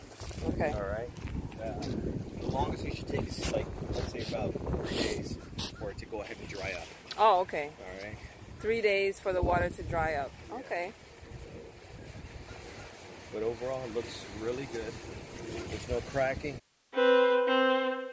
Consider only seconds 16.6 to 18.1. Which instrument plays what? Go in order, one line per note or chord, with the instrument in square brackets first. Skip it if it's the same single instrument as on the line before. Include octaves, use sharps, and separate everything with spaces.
[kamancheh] C4 [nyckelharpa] B4
[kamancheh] C4